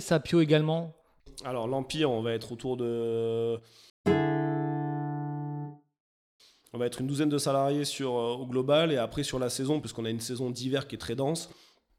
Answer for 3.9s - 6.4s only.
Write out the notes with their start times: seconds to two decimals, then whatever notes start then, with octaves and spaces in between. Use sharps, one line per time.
4.06 D3 E4 G#4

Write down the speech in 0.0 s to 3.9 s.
Sapio également? Alors, l'Empire, on va être autour de